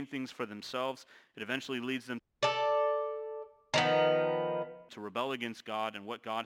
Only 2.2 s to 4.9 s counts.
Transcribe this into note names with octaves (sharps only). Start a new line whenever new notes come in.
A4 D5
D#3 F3 B3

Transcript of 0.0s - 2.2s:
things for themselves, it eventually leads them